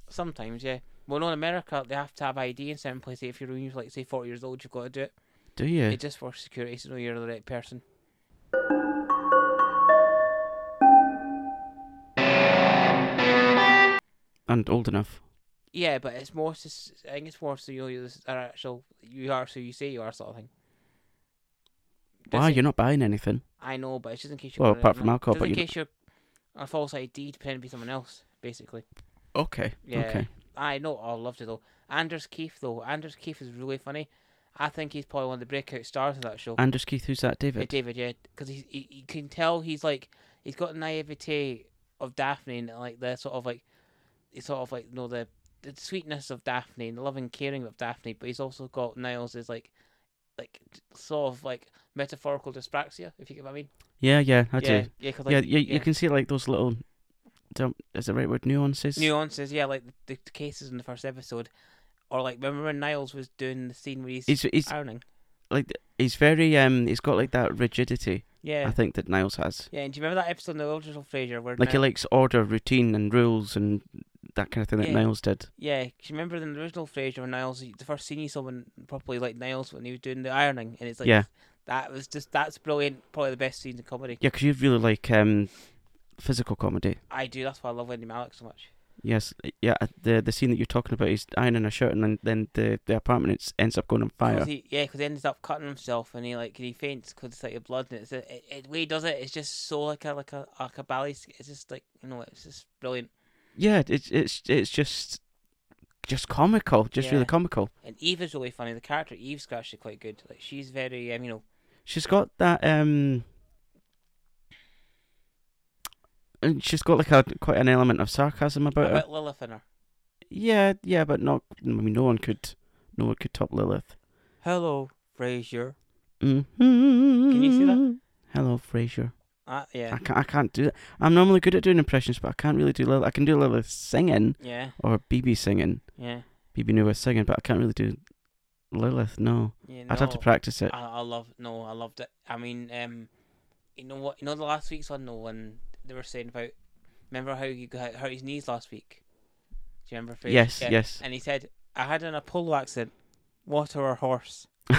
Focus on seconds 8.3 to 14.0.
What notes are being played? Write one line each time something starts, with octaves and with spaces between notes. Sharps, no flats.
C5
D4
C#6
C5
C#6
D#5
C#4
C3 F#3
B2 B3
G4